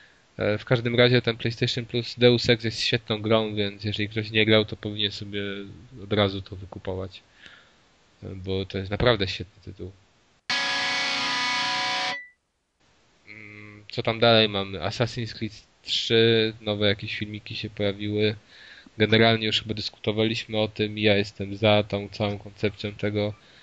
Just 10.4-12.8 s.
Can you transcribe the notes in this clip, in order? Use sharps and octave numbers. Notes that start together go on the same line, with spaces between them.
B3 C#4